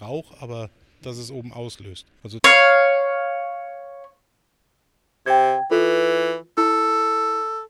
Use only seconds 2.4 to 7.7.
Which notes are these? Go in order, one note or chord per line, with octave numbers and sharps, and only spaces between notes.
C#5 F5
C3 G5 G#6
E3 F4 A4 B4
E4 A4